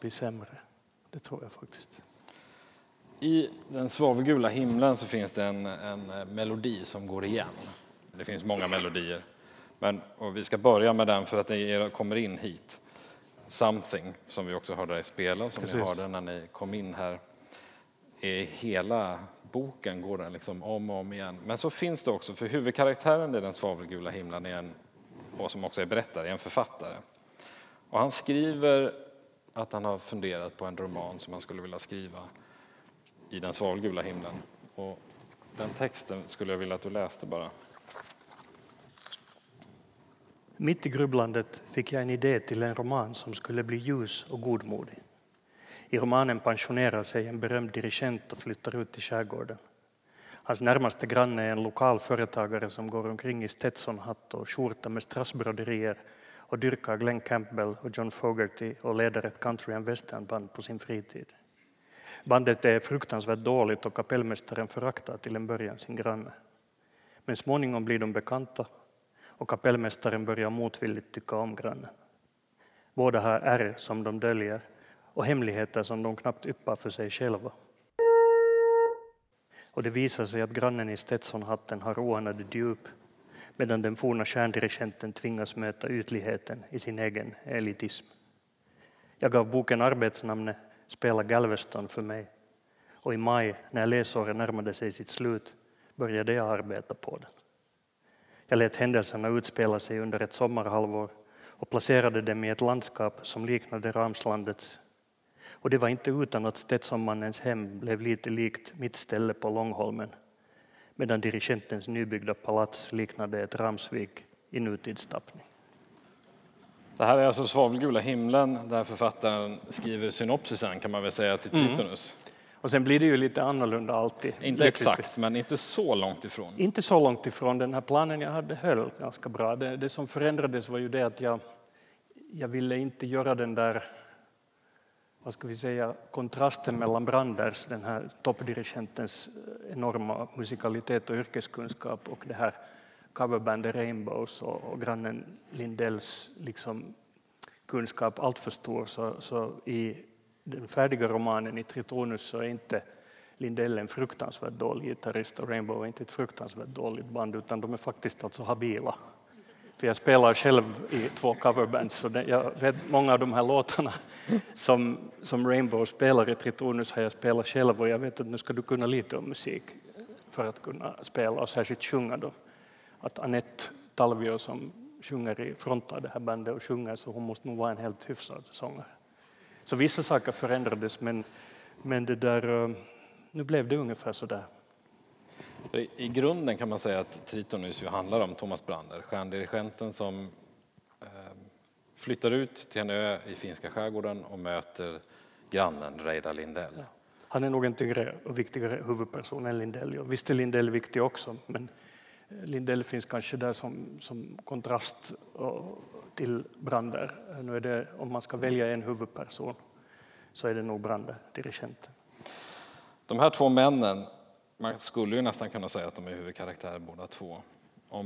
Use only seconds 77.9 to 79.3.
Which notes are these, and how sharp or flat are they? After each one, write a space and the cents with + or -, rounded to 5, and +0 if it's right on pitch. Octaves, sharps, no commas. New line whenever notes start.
A#4 -20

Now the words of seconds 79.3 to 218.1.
Och det visar sig att grannen i Stetsonhatten har oanade djup medan den forna stjärndirigenten tvingas möta ytligheten i sin egen elitism. Jag gav boken arbetsnamnet Spela Galveston för mig och i maj, när läsåret närmade sig sitt slut, började jag arbeta på den. Jag lät händelserna utspela sig under ett sommarhalvår och placerade dem i ett landskap som liknade Ramslandets. Och det var inte utan att Stetsonmannens hem blev lite likt mitt ställe på Långholmen, medan dirigentens nybyggda palats liknade ett Ramsvik i nutidstappning. Det här är alltså Svavelgula himlen där författaren skriver synopsisen kan man väl säga till mm. Och sen blir det ju lite annorlunda alltid. Inte exakt, men inte så långt ifrån. Inte så långt ifrån. Den här planen jag hade höll ganska bra. Det, det som förändrades var ju det att jag, jag ville inte göra den där vad ska vi säga, kontrasten mellan Branders, den här toppdirigentens enorma musikalitet och yrkeskunskap och det här coverbandet Rainbows och, och grannen Lindells liksom, kunskap allt för stor. Så, så i den färdiga romanen i Tritonus så är inte Lindell en fruktansvärt dålig gitarrist och Rainbow är inte ett fruktansvärt dåligt band utan de är faktiskt alltså habila. För jag spelar själv i två coverbands så det, jag vet många av de här låtarna som, som Rainbow spelar i Tritonus har jag spelat själv och jag vet att nu ska du kunna lite om musik för att kunna spela och särskilt sjunga då. Att Anette Talvio som sjunger i front av det här bandet och sjunger så hon måste nog vara en helt hyfsad sångare. Så vissa saker förändrades, men, men det där, eh, nu blev det ungefär så där. I grunden kan man säga att Tritonus ju handlar om Thomas Brander, stjärndirigenten som eh, flyttar ut till en ö i finska skärgården och möter grannen Reidar Lindell. Ja. Han är nog en tyngre och viktigare huvudperson än Lindell. Visst är Lindell viktig också, men Lindell finns kanske där som, som kontrast till Brander. Nu är det, om man ska välja en huvudperson så är det nog Brander, dirigenten. De här två männen, man skulle ju nästan kunna säga att de är huvudkaraktärer båda två. Om